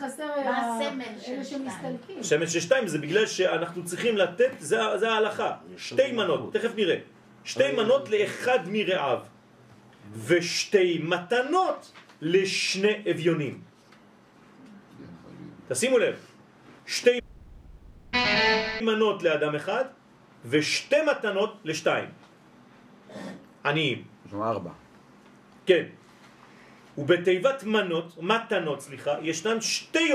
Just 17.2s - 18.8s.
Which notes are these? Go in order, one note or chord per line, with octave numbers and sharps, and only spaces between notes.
B3
G#3
A3